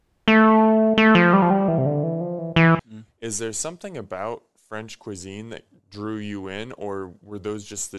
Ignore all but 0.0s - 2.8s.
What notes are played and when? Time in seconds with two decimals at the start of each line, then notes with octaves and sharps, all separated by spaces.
0.28 A3
0.98 A3
1.15 F3
1.33 G3
1.42 F3
1.50 G3
1.68 E3
1.78 C3
1.86 D3
2.03 E3
2.21 F3
2.39 E3
2.56 E3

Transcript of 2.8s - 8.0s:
Mm. Is there something about French cuisine that drew you in, or were those just the